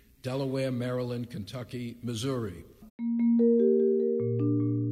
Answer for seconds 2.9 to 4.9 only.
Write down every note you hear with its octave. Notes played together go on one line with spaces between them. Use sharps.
A#3
A#3
A#4
G4
G4
A#4
A#2
D4
A#2